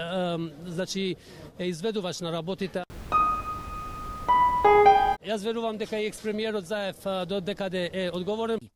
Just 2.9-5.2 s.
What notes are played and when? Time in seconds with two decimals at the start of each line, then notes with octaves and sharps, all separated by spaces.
3.12 D#6
4.29 B5
4.64 G#4
4.86 G5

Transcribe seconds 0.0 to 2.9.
значи е изведувач на работите.